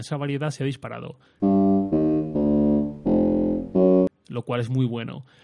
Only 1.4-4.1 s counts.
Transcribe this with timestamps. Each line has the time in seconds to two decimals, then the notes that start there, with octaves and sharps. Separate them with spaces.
1.42 G2
1.91 D#2
2.34 D2
3.05 F1
3.75 F#2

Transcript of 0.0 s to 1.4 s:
Esa variedad se ha disparado,